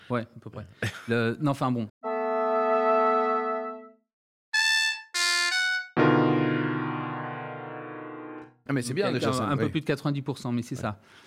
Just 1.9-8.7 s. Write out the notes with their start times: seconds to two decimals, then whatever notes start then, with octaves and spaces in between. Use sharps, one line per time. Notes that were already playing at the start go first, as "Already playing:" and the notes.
2.04 A3 B3 E5
4.54 A5
5.15 F4
5.51 F#5
5.97 B2 D3 D#3 B3 F4 A#4